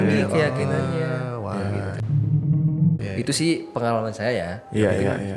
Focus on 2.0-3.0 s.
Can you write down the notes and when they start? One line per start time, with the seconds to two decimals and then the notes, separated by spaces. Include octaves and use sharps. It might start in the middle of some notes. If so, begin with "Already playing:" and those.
Already playing: A2
2.09 D3
2.23 D#3
2.33 D3
2.43 D#3
2.53 D#3
2.68 D#3
2.78 F3
2.83 A2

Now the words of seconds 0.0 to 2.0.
tinggi keyakinannya. Ah, wah, Nah, gitu.